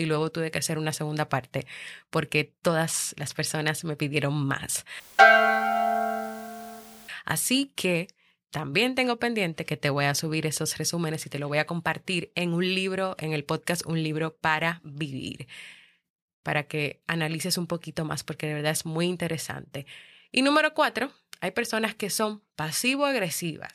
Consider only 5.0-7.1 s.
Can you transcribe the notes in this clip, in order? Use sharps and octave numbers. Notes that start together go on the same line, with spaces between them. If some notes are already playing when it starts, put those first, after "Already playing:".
A3 F5 G5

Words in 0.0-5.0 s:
luego tuve que hacer una segunda parte porque todas las personas me pidieron más.